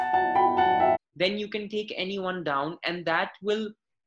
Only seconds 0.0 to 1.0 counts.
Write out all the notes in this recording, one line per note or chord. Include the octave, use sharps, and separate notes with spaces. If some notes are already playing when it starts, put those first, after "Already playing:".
Already playing: F#5 A5
F#5 A5
G5 B5
F#5 A5
E5 G5